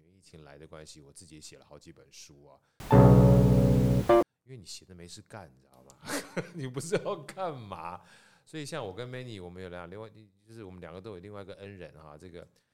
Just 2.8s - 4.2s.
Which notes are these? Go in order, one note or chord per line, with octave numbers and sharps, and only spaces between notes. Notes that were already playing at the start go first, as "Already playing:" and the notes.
B1 C#3 A5
F4 D5